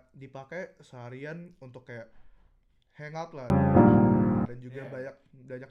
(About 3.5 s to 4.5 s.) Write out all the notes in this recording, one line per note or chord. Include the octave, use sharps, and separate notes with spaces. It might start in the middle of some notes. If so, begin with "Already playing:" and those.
Already playing: F2 C#3 G3
A#1 G#2 D#3 G3 A#3